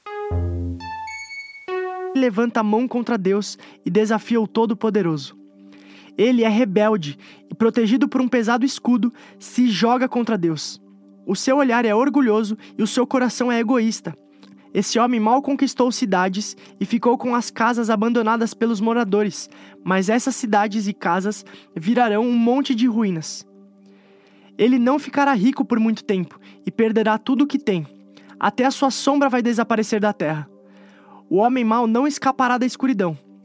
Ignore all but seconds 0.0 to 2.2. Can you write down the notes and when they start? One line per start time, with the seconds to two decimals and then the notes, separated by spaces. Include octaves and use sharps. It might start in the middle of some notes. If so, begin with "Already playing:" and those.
0.06 G#4
0.31 F2
0.80 A5
1.07 C#7
1.68 F#4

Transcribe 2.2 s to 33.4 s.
levanta a mão contra Deus e desafia o Todo-Poderoso. Ele é rebelde e, protegido por um pesado escudo, se joga contra Deus. O seu olhar é orgulhoso e o seu coração é egoísta. Esse homem mal conquistou cidades e ficou com as casas abandonadas pelos moradores, mas essas cidades e casas virarão um monte de ruínas. Ele não ficará rico por muito tempo e perderá tudo o que tem. Até a sua sombra vai desaparecer da terra. O homem mau não escapará da escuridão,